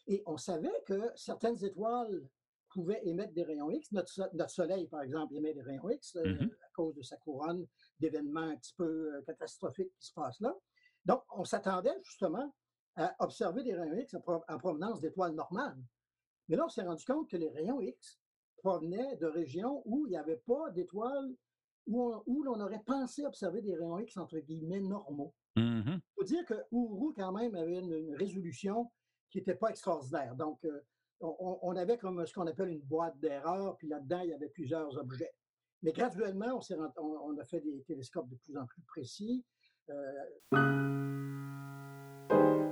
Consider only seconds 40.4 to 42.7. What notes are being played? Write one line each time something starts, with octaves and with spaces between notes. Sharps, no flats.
C#3 D#6 F#6
D#3 G3 D#4 G#4 B4 C5